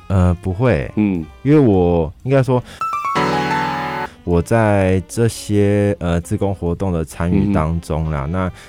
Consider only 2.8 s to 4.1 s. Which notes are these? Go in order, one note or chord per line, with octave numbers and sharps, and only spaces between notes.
E6
D6
C#6
E2 D3 F#3 B3 B5
G#5
A5